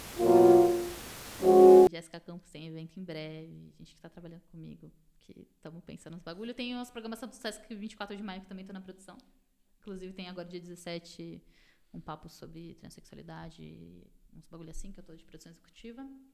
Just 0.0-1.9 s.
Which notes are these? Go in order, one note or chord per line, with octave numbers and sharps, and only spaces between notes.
B2 F#3 A#3 F4
F3 G#3 C#4 F#4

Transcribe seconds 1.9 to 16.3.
Jéssica Campos tem evento em breve. Gente que tá trabalhando comigo, que estamos pensando nos bagulho. Tem umas programações do Sesc 24 de maio que também tô na produção. Inclusive tem agora dia 17 um papo sobre transexualidade, uns bagulho assim que eu tô de produção executiva.